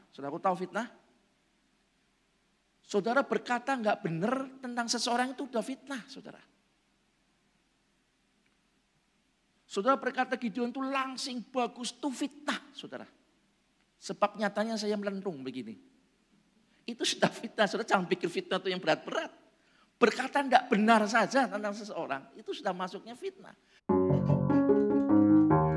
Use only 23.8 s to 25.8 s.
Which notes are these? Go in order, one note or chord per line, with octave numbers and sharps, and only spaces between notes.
F#2
F#1
F#1
C#4
G#3
C#4
G#2
D#3
D#2